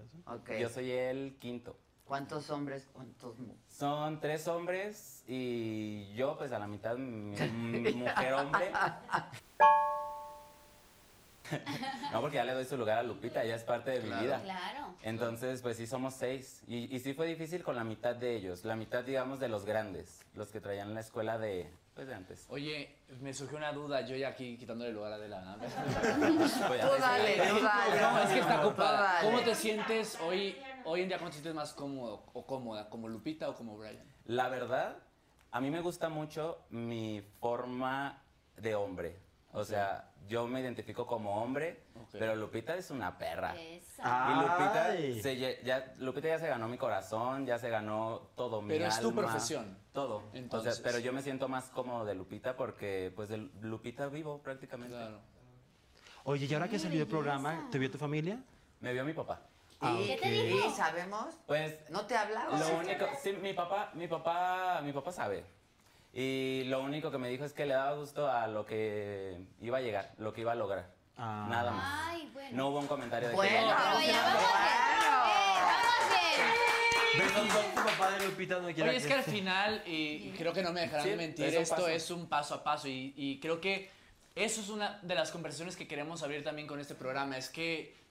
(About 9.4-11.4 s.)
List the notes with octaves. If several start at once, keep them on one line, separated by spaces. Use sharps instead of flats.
D5 A5 C#6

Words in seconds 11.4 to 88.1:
no, porque ya le doy su lugar a Lupita, ella es parte de mi vida. Claro. Entonces, pues sí, somos seis. Y, y sí fue difícil con la mitad de ellos, la mitad, digamos, de los grandes, los que traían la escuela de, pues, de antes. Oye, me surgió una duda, yo ya aquí quitándole lugar a. Pues, Tú dale, tú dale. No, es que está ocupada. ¿Cómo te sientes hoy, hoy en día? ¿Cómo te sientes más cómodo o cómoda? ¿Como Lupita o como Brian? La verdad, a mí me gusta mucho mi forma de hombre. O sea, yo me identifico como hombre, pero Lupita es una perra. Esa. Y Lupita, se ya, Lupita ya se ganó mi corazón, ya se ganó todo mi Pero es tu profesión. Todo. Entonces. O sea, pero yo me siento más cómodo de Lupita porque pues de Lupita vivo prácticamente. Claro. Oye, ¿y ahora que salió el programa, te vio tu familia? Me vio mi papá. ¿Y, ¿Qué te dijo? sabemos? Pues ¿No te hablaba? Lo único, sí, mi papá, mi papá, mi papá sabe. Y lo único que me dijo es que le daba gusto a lo que iba a llegar, lo que iba a lograr. Ah. Nada más. Ay, bueno. No hubo un comentario de Bueno. que Pero ya vamos bien. Eh, vamos bien. Ves, tu papá de Lupita no quiere Oye, es que al final, y creo que no me dejarán Sí, de mentir, es esto paso. es un paso a paso y, y creo que eso es una de las conversaciones que queremos abrir también con este programa, es que